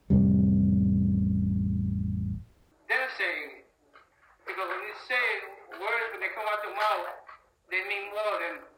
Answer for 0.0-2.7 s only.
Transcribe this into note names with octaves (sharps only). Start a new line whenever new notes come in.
A1 F2 C3 G3